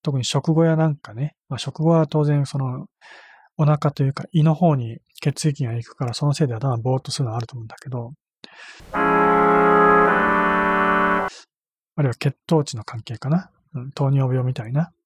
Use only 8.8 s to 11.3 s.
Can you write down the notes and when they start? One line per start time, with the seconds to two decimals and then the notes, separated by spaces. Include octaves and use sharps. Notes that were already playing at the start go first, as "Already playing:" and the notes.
8.93 F3 G#3 C#4 E4 G#4
10.05 F#3 A3 D4 G4 B4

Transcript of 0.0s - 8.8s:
特に食後やなんかね。まあ、食後は当然その、お腹というか胃の方に血液が行くから、そのせいで頭ぼーっとするのはあると思うんだけど、